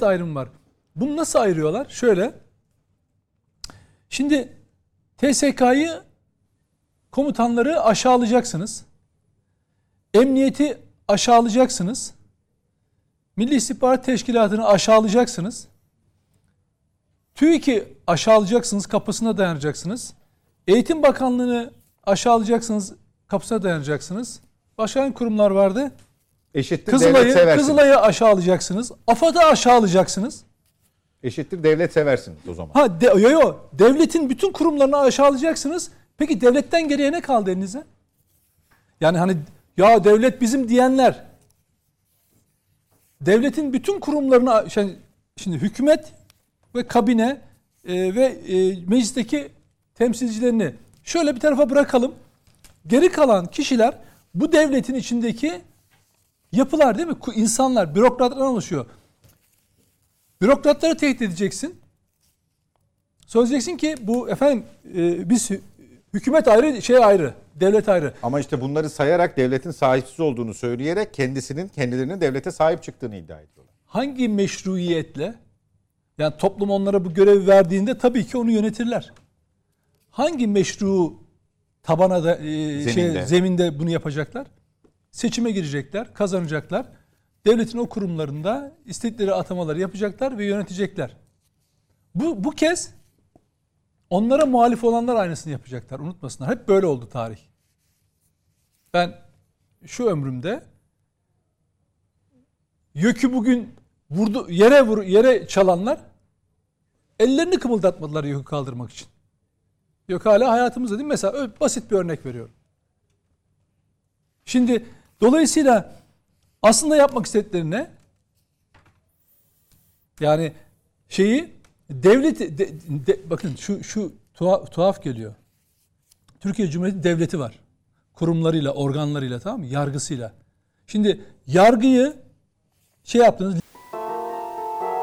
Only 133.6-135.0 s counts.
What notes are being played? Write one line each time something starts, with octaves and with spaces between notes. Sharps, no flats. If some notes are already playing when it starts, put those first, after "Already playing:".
B5
A3 F4 C#6 E6
G4 A#4 C6
A5 A#5
A4
F#3 G#4 A#4 E5